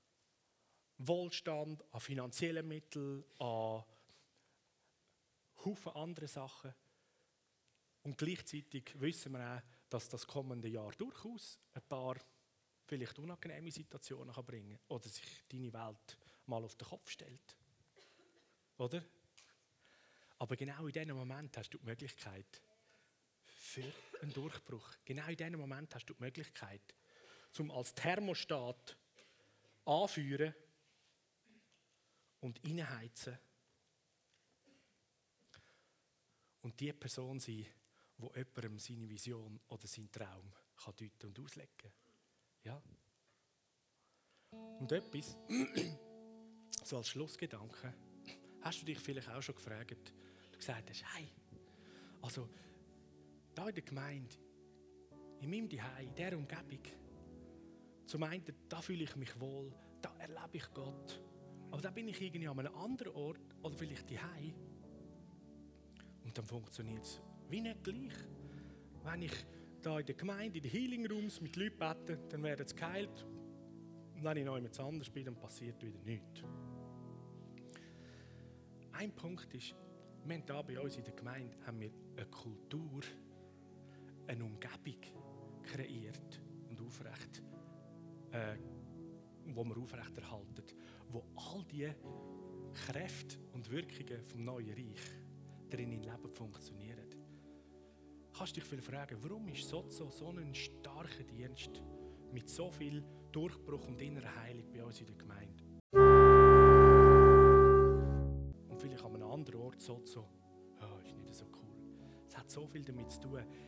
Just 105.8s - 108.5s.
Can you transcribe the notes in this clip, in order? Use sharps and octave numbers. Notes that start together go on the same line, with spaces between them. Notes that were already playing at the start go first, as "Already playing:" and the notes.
C#2 G4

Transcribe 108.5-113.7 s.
und vielleicht an einem anderen Ort Sozo, oh, ist nicht so cool. Es hat so viel damit zu tun,